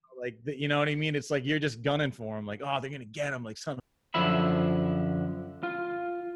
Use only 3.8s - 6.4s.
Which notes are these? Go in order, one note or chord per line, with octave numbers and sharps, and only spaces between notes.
F#2 D3 F3 E5 B5
F4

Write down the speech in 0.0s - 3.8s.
like the, you know what i mean? It's like you're just gunning for him like oh they're gonna get him like son